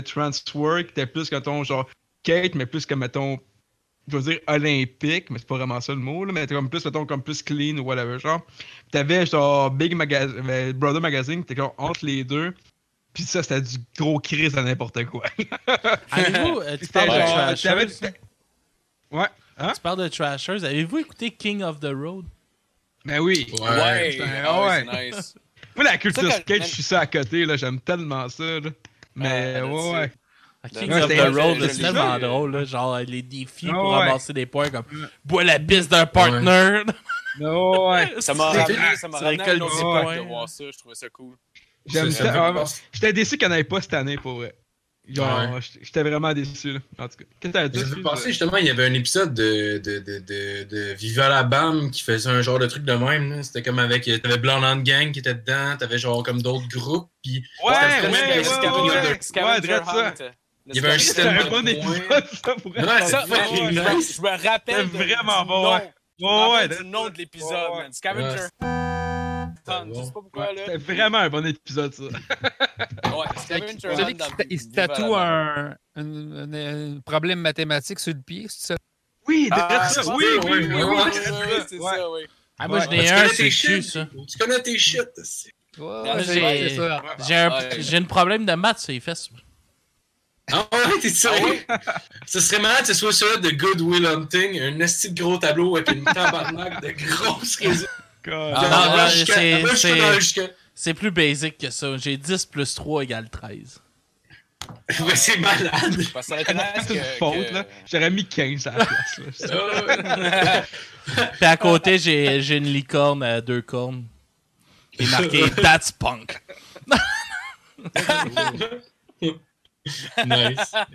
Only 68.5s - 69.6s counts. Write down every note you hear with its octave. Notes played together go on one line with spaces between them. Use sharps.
E2 B3 G5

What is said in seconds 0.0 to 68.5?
Transword, qui était plus, mettons, genre skate, mais plus comme, mettons, je veux dire olympique, mais c'est pas vraiment ça le mot, là, mais comme plus, mettons, comme plus clean ou whatever, genre. Puis t'avais genre Big Magazine, ben, Brother Magazine, qui était genre entre les deux. Puis ça, c'était du gros crise à n'importe quoi. Avez-vous, euh, tu parles de Trashers? Ouais. Hein? Tu parles de Trashers. Avez-vous écouté King of the Road? Ben oui. Ouais. Ouais, ah ouais, ouais. c'est nice. Moi, la culture skate, même- je suis ça à côté, là. J'aime tellement ça, là. Mais Ah, ouais, là-dessus. ouais. À King Ouais, of c'était- the Road, c'est tellement drôle, là, genre euh, les défis Ah pour ouais. ramasser des points comme bois la piste d'un partner. Non, ouais. Ça m'a ramené, ça m'a ça ramené à récolte un autre époque de voir ça. Je trouvais ça cool. J'aime Ça, Ah, J'étais déçu qu'il n'y en avait pas cette année, pour vrai. Genre, Ouais. j'étais- vraiment déçu, là. En tout cas. Qu'est-ce que t'as dit? Ça me fait penser justement, il y avait un épisode de, de, de, de, de Viva la Bam qui faisait un genre de truc de même. là. C'était comme avec. T'avais Blonde Gang qui était dedans, t'avais genre comme d'autres groupes. Puis Ouais, C'était ouais, le ouais, ouais, ça. Il y avait un scavenger- C'était un système bon de épisode, ça, pour. Ça, man, je me- nice. Je me rappelle C'était vraiment bon, nom. ouais. Je du nom de l'épisode, man. Scavenger